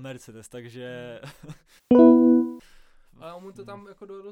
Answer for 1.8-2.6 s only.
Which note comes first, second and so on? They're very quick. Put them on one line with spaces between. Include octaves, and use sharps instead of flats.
B3 B4 E4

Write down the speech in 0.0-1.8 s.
Mercedes, takže...